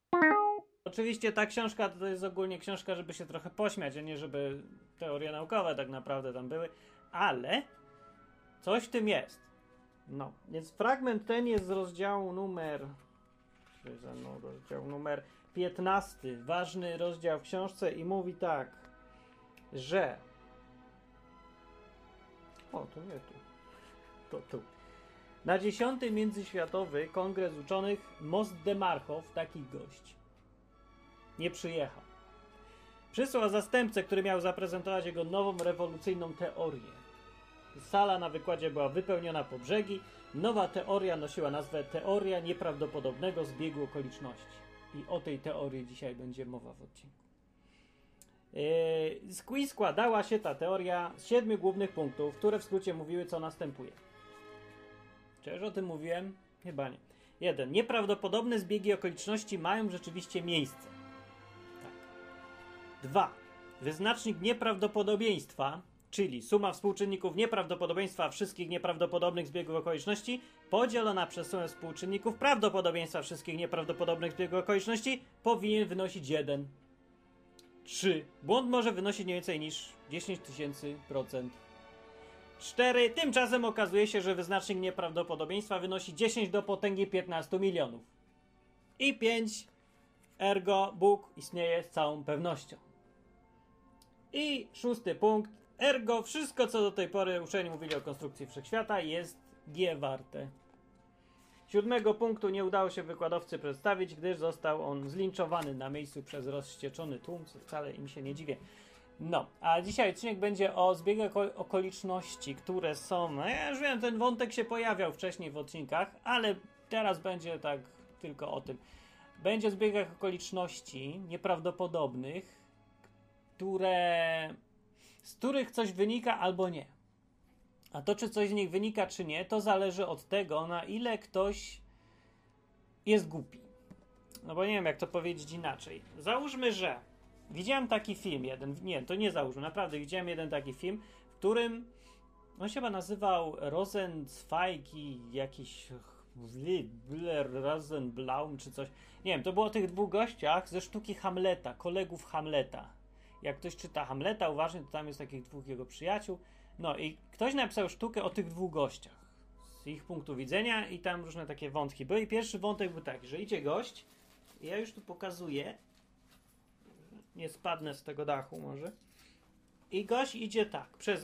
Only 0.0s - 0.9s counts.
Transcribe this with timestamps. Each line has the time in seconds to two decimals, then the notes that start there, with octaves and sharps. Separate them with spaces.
0.13 F4
0.22 D#4
0.31 G#4